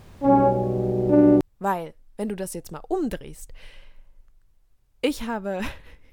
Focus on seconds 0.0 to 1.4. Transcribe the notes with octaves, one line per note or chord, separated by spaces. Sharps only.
B1 B2 G3 C#4
D4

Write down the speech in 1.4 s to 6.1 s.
Weil, wenn du das jetzt mal umdrehst, ich habe,